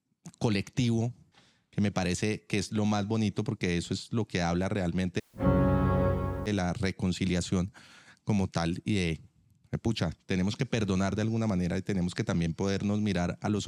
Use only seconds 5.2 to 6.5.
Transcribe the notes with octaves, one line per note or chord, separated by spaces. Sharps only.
G1 C2 F#2 C#3 F#3 C#4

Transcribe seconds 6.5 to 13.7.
de la reconciliación como tal y de pucha, tenemos que perdonar de alguna manera y tenemos que también podernos mirar a los